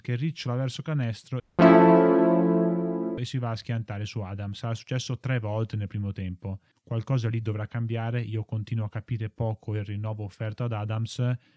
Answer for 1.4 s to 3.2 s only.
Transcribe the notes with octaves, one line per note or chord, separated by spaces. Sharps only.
F3 A3 C#4 E4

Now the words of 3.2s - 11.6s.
e si va a schiantare su Adams. Sarà successo tre volte nel primo tempo. Qualcosa lì dovrà cambiare, io continuo a capire poco il rinnovo offerto ad Adams,